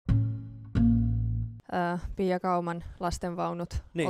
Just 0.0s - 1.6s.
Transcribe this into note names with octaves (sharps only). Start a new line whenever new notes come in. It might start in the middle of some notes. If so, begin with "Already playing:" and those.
A2 C#4
A1 A#3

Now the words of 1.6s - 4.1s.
Pia Kauman lastenvaunut Niin. niin.